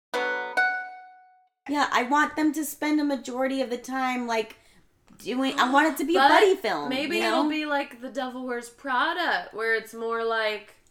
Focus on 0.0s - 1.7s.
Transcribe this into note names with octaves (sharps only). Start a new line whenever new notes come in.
D3 F#3 B3
F#5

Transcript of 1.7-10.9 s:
Yeah, I want them to spend a majority of the time like doing. I want it to be a buddy film. Maybe you know? it'll be like The Devil Wears Prada, where it's more like